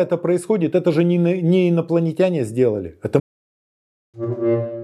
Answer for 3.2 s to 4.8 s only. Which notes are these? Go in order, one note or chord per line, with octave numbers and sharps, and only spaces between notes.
A#2
B2
A#2